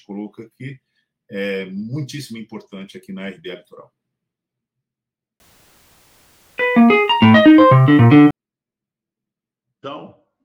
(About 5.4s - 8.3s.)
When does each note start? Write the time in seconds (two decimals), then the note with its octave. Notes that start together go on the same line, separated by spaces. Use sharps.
6.59 B4
6.76 A#3
6.90 G#4
7.09 A#5
7.22 A2
7.34 D#5
7.46 D#4
7.58 C5
7.71 C3
7.88 D3
7.99 A#2
8.11 D3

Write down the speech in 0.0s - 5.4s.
coloca aqui, é muitíssimo importante aqui na RBA Litoral.